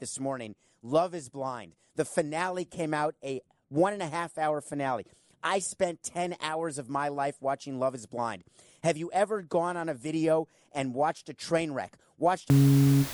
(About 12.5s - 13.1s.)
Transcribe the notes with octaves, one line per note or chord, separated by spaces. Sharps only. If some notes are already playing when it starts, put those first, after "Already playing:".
Already playing: C#3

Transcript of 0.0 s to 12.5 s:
this morning, Love is Blind. The finale came out, a one and a half hour finale. I spent 10 hours of my life watching Love is Blind. Have you ever gone on a video and watched a train wreck, watched